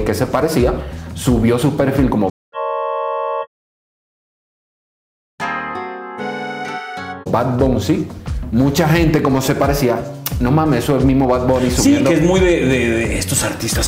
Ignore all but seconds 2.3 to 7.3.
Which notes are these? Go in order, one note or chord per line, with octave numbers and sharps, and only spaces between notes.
A#4 C#5 D#5 A5 C6 C#6
D#2 G3 A#3 C4 G#4 C5 A5
F#4
D3 G#3 B3 F#5
G4 A4
F#2 C3 C#4